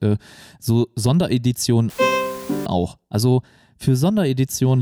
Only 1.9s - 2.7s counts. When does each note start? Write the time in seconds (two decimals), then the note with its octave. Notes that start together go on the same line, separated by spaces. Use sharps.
1.99 C3 G3 C4 C5
2.49 D3 G3 D4